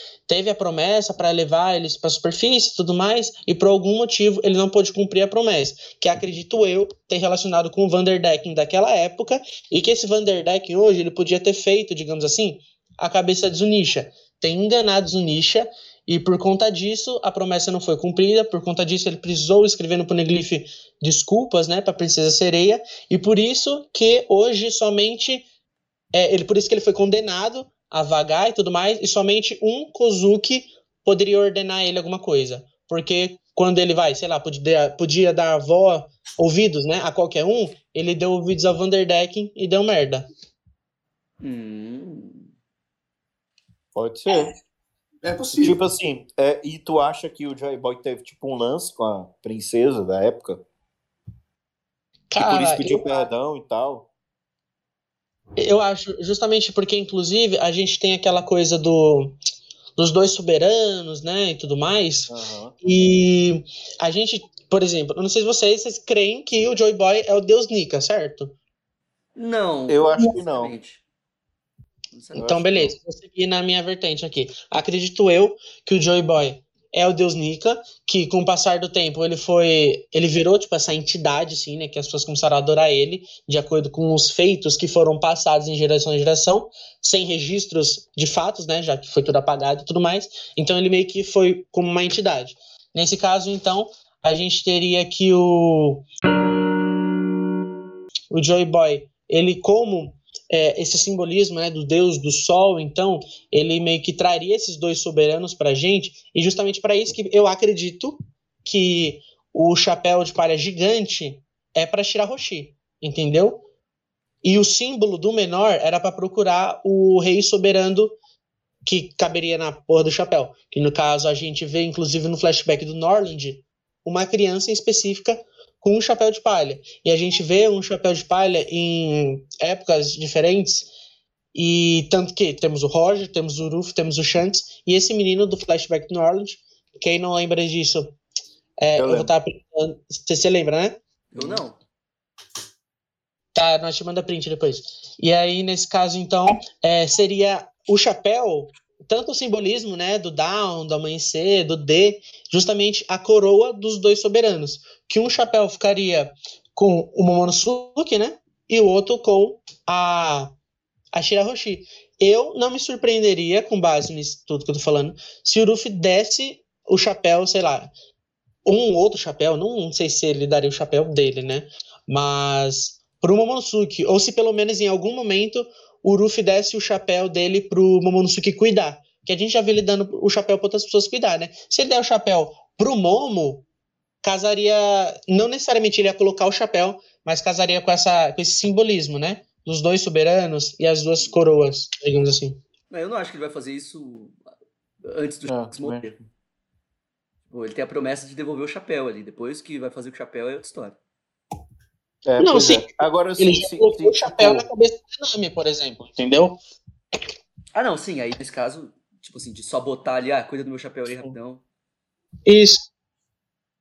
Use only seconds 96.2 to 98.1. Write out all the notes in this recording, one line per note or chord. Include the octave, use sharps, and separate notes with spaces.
F#3 D4 A#4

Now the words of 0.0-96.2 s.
teve a promessa para levar eles para superfície e tudo mais, e por algum motivo ele não pôde cumprir a promessa, que acredito eu ter relacionado com o Vanderdecken daquela época, e que esse Vanderdecken hoje ele podia ter feito, digamos assim, a cabeça de Zunisha, ter enganado Zunisha, e por conta disso a promessa não foi cumprida, por conta disso ele precisou escrever no Poneglyph desculpas, né, para princesa sereia, e por isso que hoje somente é, ele por isso que ele foi condenado a vagar e tudo mais, e somente um Kozuki poderia ordenar ele alguma coisa. Porque quando ele vai, sei lá, podia, podia dar avó, ouvidos, né, a qualquer um, ele deu ouvidos a Vanderdecken e deu merda. Hum. Pode ser. É possível. Tipo assim, é, e tu acha que o Joy Boy teve tipo um lance com a princesa da época? e por isso Cara, pediu eu, perdão e tal? Eu acho, justamente porque, inclusive, a gente tem aquela coisa do dos dois soberanos, né, e tudo mais, Aham. e a gente, por exemplo, eu não sei se vocês, vocês creem que o Joy Boy é o deus Nika, certo? Não. Eu acho que não. Então, beleza, vou seguir na minha vertente aqui. Acredito eu que o Joy Boy é o Deus Nika, que com o passar do tempo ele foi. Ele virou, tipo, essa entidade, assim, né? Que as pessoas começaram a adorar ele, de acordo com os feitos que foram passados em geração em geração, sem registros de fatos, né? Já que foi tudo apagado e tudo mais. Então ele meio que foi como uma entidade. Nesse caso, então, a gente teria que o,